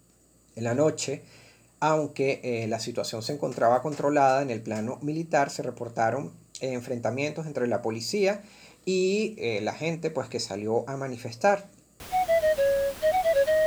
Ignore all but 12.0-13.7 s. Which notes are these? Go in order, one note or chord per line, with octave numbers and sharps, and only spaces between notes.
F#5
E5
D#5
C#5
D#5
F#5
E5
C#5
D#5